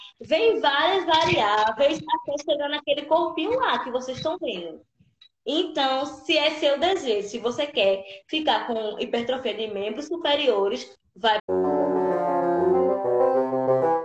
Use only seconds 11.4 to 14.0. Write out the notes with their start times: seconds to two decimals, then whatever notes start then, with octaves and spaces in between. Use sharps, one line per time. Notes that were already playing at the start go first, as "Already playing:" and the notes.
11.48 F#2
11.64 D3
11.78 F#2
11.94 D3
12.10 F3
12.26 C#3
12.42 F3
12.57 F#2
12.72 C4
12.88 G3
13.03 B2
13.19 C4
13.34 C3
13.50 C3
13.67 C3
13.82 E3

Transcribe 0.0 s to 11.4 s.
Vem várias variáveis até chegar naquele corpinho lá que vocês estão vendo. Então, se é seu desejo, se você quer ficar com hipertrofia de membros superiores, vai